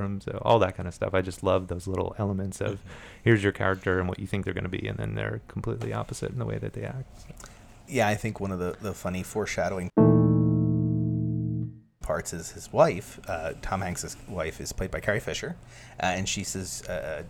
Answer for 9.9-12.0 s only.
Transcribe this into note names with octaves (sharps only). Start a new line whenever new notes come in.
D#2 A#2 E3 A3 D#4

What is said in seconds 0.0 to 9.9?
him. So all that kind of stuff. I just love those little elements of here's your character and what you think they're going to be, and then they're completely opposite in the way that they act. So, Yeah, I think one of the, the funny foreshadowing